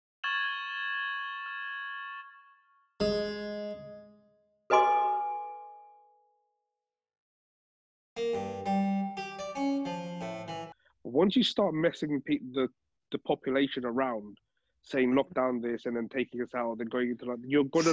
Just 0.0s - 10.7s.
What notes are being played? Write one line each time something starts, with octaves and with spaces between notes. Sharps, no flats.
C#6 F6 G#6 A6 E7 F#7
F6
G#3
A4 B4 D#5 G#5 C6 D6
A#3
G2
G3
G4
D5
C#4
F3
A2
E3